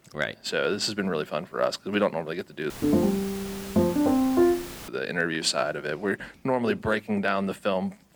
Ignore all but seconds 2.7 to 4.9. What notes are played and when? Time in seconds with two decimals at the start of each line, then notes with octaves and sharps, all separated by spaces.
2.82 D3
2.93 F3
3.03 G3
3.76 F3
3.95 D4
4.06 C4
4.37 F4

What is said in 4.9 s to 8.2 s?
the interview side of it. We're normally breaking down the film